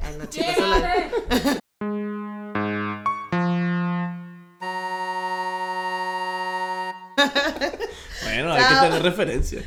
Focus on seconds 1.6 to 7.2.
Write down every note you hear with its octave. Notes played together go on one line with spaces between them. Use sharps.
G#3
G#2
C#6
F3
F#3 A#5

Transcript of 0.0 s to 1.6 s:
Ay, no, chicos,